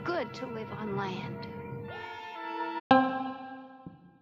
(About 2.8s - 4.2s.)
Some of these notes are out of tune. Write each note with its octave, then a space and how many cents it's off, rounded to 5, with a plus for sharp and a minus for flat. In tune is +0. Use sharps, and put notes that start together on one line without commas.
C4 +0 G5 +35